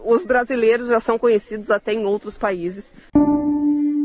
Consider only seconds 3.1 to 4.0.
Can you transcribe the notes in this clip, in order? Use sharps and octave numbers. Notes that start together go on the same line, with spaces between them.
D4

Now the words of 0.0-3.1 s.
os brasileiros já são conhecidos até em outros países